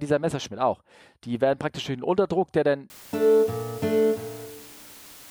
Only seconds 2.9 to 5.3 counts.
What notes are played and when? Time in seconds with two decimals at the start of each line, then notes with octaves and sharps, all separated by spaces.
3.13 A3 D4 A4
3.48 A#2
3.82 A3 D4 A4
4.16 A#2